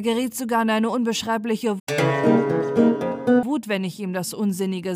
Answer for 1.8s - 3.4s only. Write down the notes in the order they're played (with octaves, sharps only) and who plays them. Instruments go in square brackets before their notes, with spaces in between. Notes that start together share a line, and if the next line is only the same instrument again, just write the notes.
[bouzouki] D3
[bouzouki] C#3 [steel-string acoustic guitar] E3
[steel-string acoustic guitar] G3 A#3 D#4
E3
G3 A#3 D#4
F2
B3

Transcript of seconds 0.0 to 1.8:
geriet sogar in eine unbeschreibliche